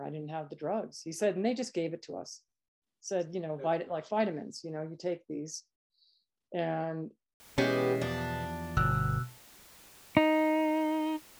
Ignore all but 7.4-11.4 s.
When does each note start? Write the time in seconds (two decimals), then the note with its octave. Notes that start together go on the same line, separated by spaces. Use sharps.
7.58 B2 E3 G#3 B3 C#4 G4
8.01 E2 F3 D4
8.77 G1 B2 E6 F#6
10.17 D#4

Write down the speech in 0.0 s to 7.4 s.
I didn't have the drugs. He said and they just gave it to us. Said you know vit- like vitamins you know you take these. And